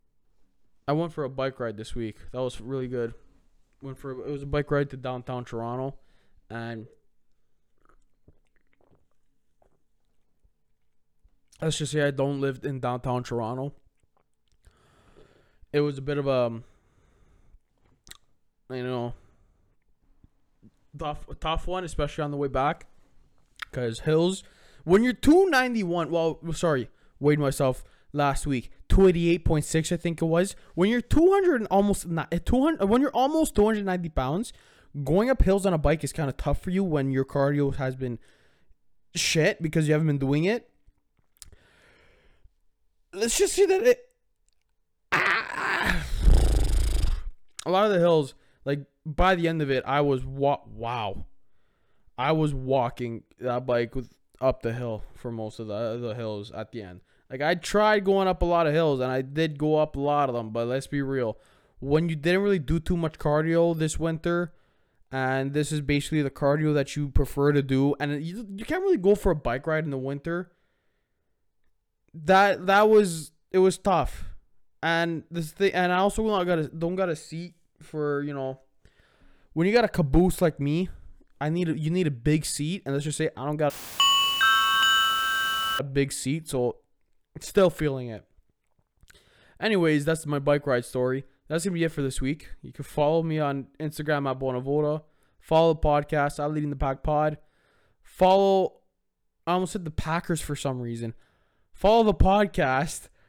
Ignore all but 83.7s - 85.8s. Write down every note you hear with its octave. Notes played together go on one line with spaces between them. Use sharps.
C#6 F#7
E6 G6
C#6 F#7